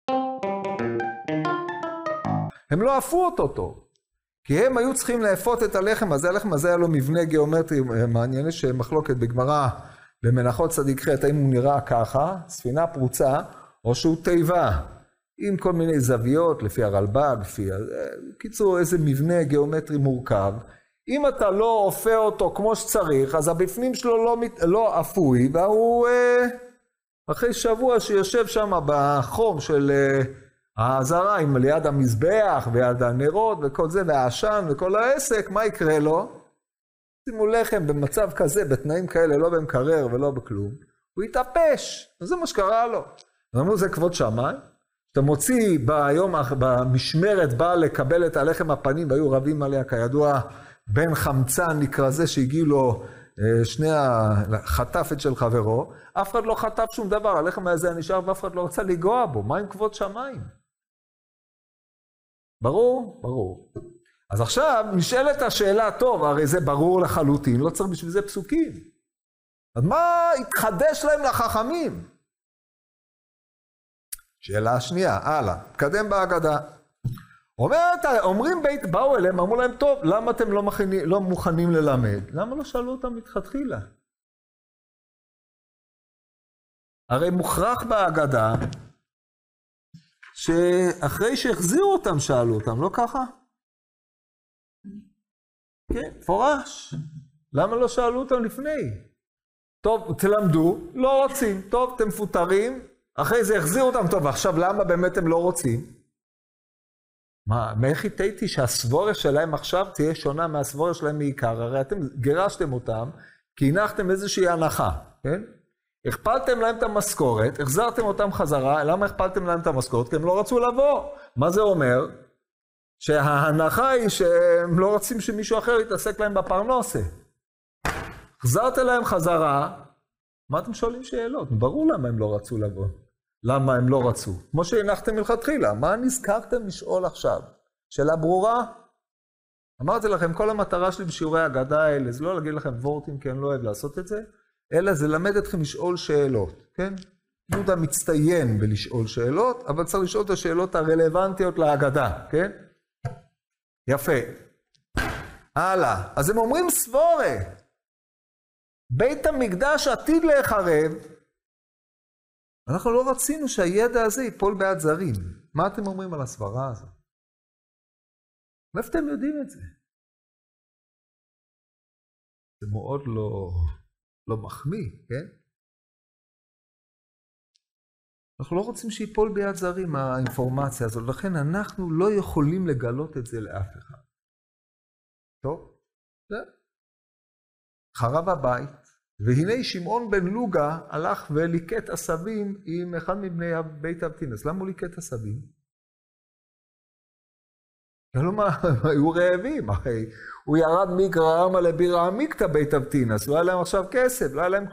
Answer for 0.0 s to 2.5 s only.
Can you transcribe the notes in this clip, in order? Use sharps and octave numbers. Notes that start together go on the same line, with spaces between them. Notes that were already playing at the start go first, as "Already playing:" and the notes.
C4
G3
G3
A#2
G5
D#3
F4
A5
E4
D#5
G#1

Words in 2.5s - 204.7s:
הם לא עפו אותו טוב. כי הם היו צריכים לאפות את הלחם הזה, הלחם הזה היה לו מבנה גיאומטרי מעניין, יש מחלוקת בגמרא במנחות צדיק ח', האם הוא נראה ככה, ספינה פרוצה, או שהוא תיבה, עם כל מיני זוויות, לפי הרלב"ג, לפי... בקיצור, איזה מבנה גיאומטרי מורכב. אם אתה לא אופה אותו כמו שצריך, אז הבפנים שלו לא, לא אפוי, והוא אה, אחרי שבוע שיושב שם בחום של... אה, האזהרה עם ליד המזבח ויד הנרות וכל זה והעשן וכל העסק, מה יקרה לו? שימו לחם במצב כזה, בתנאים כאלה, לא במקרר ולא בכלום, הוא יתאפש, וזה מה שקרה לו. אמרו זה כבוד שמיים, אתה מוציא ביום, במשמרת, בא לקבל את הלחם הפנים והיו רבים עליה, כידוע, בן חמצן נקרא זה שהגיעו לו אה, שני החטף את של חברו, אף אחד לא חטף שום דבר, הלחם הזה נשאר ואף אחד לא רצה לגוע בו, מה עם כבוד שמיים? ברור? ברור. אז עכשיו נשאלת השאלה, טוב, הרי זה ברור לחלוטין, לא צריך בשביל זה פסוקים. אז מה התחדש להם לחכמים? שאלה שנייה, הלאה, תקדם בהגדה. אומרת, אומרים בית, באו אליהם, אמרו להם, טוב, למה אתם לא, מכני, לא מוכנים ללמד? למה לא שאלו אותם מלכתחילה? הרי מוכרח בהגדה שאחרי שהחזירו אותם שאלו אותם, לא ככה? כן, פורש. למה לא שאלו אותם לפני? טוב, תלמדו, לא רוצים. טוב, אתם מפוטרים, אחרי זה החזירו אותם. טוב, עכשיו למה באמת הם לא רוצים? מה, מאיך התהיתי שהסבורה שלהם עכשיו תהיה שונה מהסבורה שלהם מעיקר? הרי אתם גירשתם אותם, כי הנחתם איזושהי הנחה, כן? הכפלתם להם את המשכורת, החזרתם אותם חזרה, למה הכפלתם להם את המשכורת? כי הם לא רצו לבוא. מה זה אומר? שההנחה היא שהם לא רוצים שמישהו אחר יתעסק להם בפרנוסה. החזרת להם חזרה, מה אתם שואלים שאלות? ברור למה הם לא רצו לבוא. למה הם לא רצו? כמו שהנחתם מלכתחילה, מה נזכרתם לשאול עכשיו? שאלה ברורה? אמרתי לכם, כל המטרה שלי בשיעורי האגדה האלה זה לא להגיד לכם וורטים כי אני לא אוהב לעשות את זה, אלא זה למד אתכם לשאול שאלות, כן? יהודה מצטיין בלשאול שאלות, אבל צריך לשאול את השאלות הרלוונטיות להגדה, כן? יפה. הלאה. אז הם אומרים סבורה. בית המקדש עתיד להיחרב. אנחנו לא רצינו שהידע הזה ייפול ביד זרים. מה אתם אומרים על הסברה הזאת? מאיפה אתם יודעים את זה? זה מאוד לא... לא מחמיא, כן? אנחנו לא רוצים שיפול ביד זרים האינפורמציה הזאת, לכן אנחנו לא יכולים לגלות את זה לאף אחד. טוב, זה. חרב הבית, והנה שמעון בן לוגה הלך וליקט עשבים עם אחד מבני בית אבטינס. למה הוא ליקט עשבים? כלומר, הם היו רעבים, הרי הוא ירד מגררמה לבירה עמיקתא בית אבטינס, לא היה להם עכשיו כסף, לא היה להם